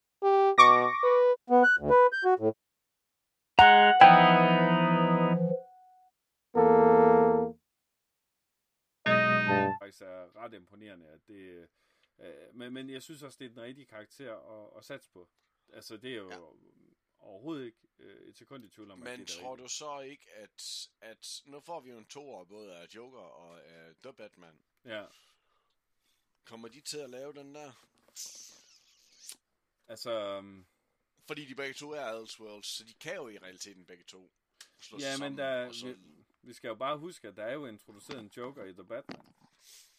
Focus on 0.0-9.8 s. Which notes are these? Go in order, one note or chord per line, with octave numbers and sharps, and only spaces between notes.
G4
B2 C#6 D6 A#6
B4
B3
F#6
D2
B4
G6
F#4
A2
G#3 F#5 A#5
E3 F3 B3 D#4 E4 G5
E2 A#3 A4
B2 F#3 G#3 D#4 D#5
G2 A5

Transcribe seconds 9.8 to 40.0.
faktisk er ret imponerende, at det Øh, men, men jeg synes også, det er den rigtige karakter at, at satse på. Altså, det er jo ja. overhovedet ikke øh, et sekund i tvivl om, Men det tror rigtigt. du så ikke, at, at nu får vi jo en toer både af Joker og af The Batman. Ja. Kommer de til at lave den der? Altså... Um... Fordi de begge to er Elseworlds, så de kan jo i realiteten begge to slå Ja, men der, så... vi, vi skal jo bare huske, at der er jo introduceret en Joker i The Batman.